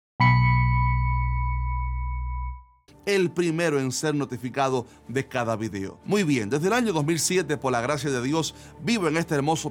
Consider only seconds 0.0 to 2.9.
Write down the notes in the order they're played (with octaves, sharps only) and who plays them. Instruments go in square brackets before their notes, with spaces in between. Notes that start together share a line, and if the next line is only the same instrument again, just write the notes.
[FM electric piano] B1 B5 C#7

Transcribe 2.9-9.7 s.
el primero en ser notificado de cada video. Muy bien, desde el año 2007, por la gracia de Dios, vivo en este hermoso